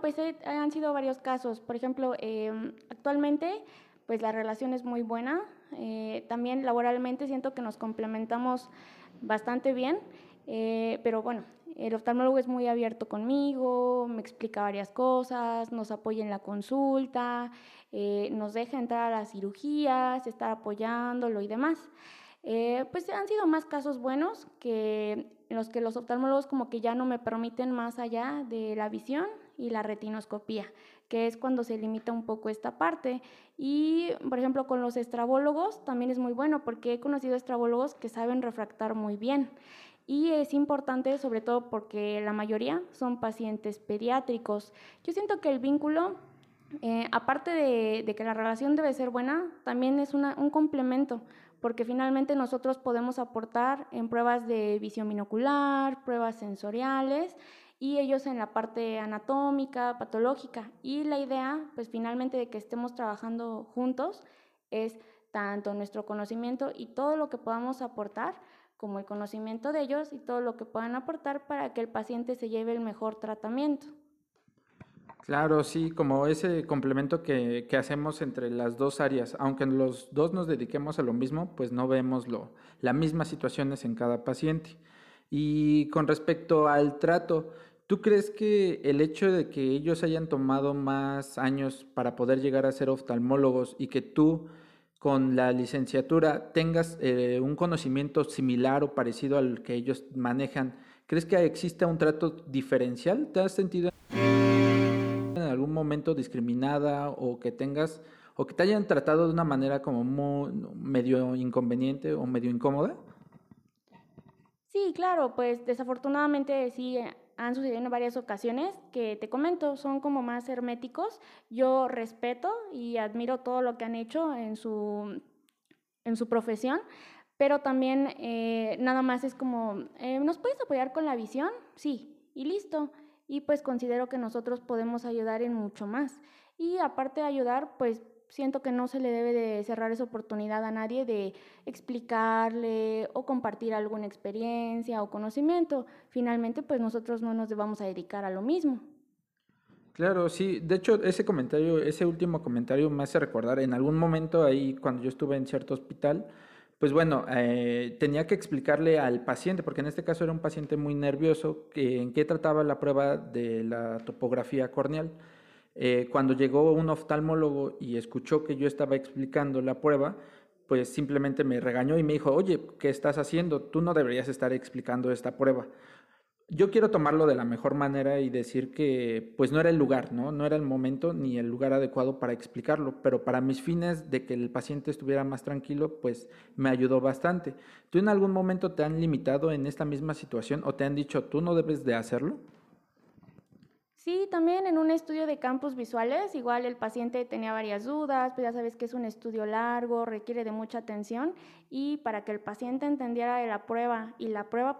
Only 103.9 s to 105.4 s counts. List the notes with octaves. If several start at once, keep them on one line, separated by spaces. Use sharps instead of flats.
A#2 G3 C#4